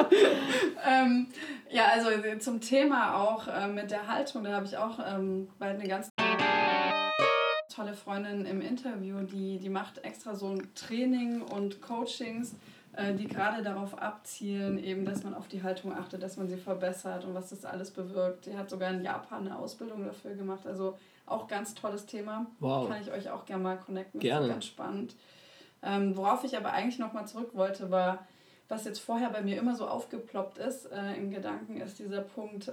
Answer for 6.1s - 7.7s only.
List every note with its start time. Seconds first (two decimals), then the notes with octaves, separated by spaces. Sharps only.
6.19 F#3 G3 A3 G4
6.39 A#2 G3 D4 G#4
6.68 C#4 F#4
6.90 D#5
7.19 A#4 C#5 D5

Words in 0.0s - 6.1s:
ähm, ja, also zum Thema auch äh, mit der Haltung, da habe ich auch ähm, bald eine ganz